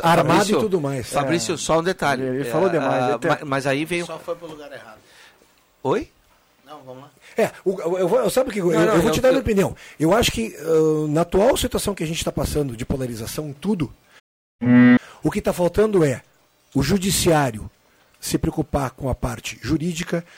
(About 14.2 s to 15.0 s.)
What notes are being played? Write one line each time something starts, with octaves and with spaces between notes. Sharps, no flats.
B2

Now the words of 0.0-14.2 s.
Armado Fabrício, e tudo mais. Fabrício, é, só um detalhe. Ele, ele falou demais. Uh, mas, mas, aí veio. Só foi pro lugar errado. Oi? Não, vamos lá. É, o, eu, eu, sabe o que? Eu, não, não, eu vou te dar a minha opinião. Eu acho que uh, na atual situação que a gente está passando de polarização em tudo,